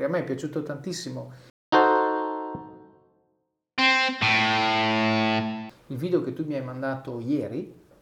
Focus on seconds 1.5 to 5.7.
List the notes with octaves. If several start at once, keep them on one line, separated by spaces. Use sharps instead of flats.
D#4 F#4 A4 C5
C4
A2